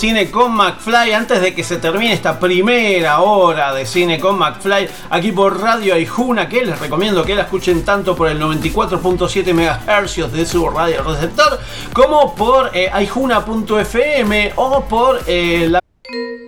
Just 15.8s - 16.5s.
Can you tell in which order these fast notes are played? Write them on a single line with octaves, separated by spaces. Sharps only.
C5 B3 A#4